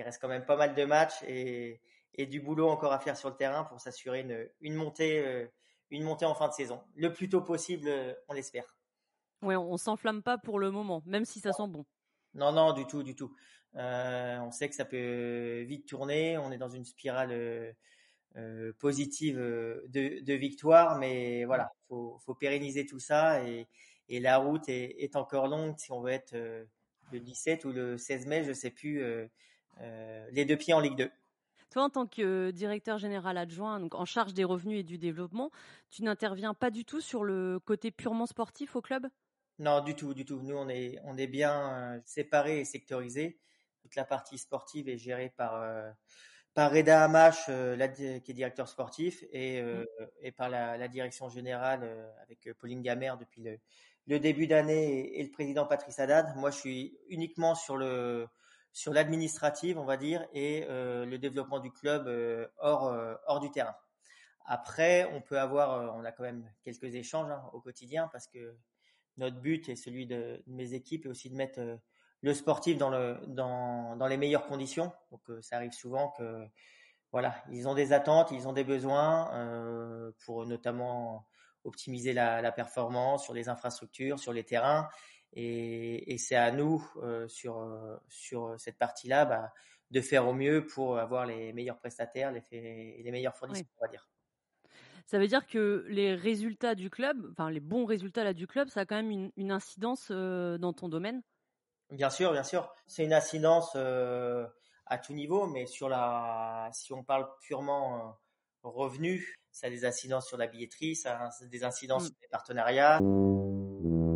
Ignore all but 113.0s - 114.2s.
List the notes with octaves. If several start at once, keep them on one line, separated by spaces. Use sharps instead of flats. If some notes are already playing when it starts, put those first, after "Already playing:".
Already playing: G2
E2